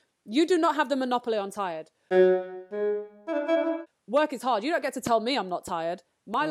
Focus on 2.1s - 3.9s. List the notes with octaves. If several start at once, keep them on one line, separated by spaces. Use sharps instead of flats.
F#3
G#3
E4
D4
E4
D4
E4